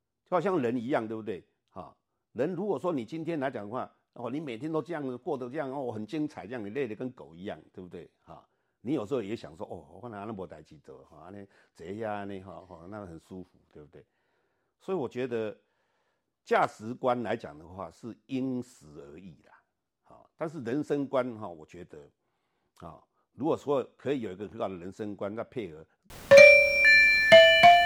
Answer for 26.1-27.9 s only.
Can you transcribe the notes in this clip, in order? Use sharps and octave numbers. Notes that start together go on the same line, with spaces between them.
C#5
D5 D7
A6
E5 F#7
F5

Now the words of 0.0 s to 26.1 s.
就好像人一样，对不对？哈，人如果说你今天来讲的话，哦，你每天都这样子过得这样哦，很精彩，这样你累得跟狗一样，对不对？哈，你有时候也想说，哦，我哪那么带气走，哈，那这样呢，哈，哈，那很舒服，对不对？所以我觉得价值观来讲的话是因时而异啦，好，但是人生观哈，我觉得，啊，如果说可以有一个很好的人生观，那配合